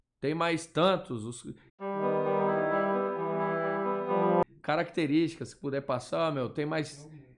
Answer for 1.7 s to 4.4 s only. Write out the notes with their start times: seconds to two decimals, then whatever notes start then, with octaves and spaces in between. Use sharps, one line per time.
1.80 G3
1.95 D#3
2.02 B3
2.25 G3
2.48 E4
2.71 G3
2.94 B3
3.16 E3 G3
3.39 E4
3.62 G3
3.84 B3
4.07 F3 G3